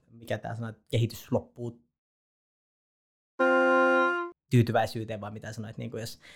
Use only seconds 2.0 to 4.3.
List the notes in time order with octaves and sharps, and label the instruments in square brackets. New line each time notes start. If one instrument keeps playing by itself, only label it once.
[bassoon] C4 [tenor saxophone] F4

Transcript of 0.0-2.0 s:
Mikä tämä sanoo, että kehitys loppuu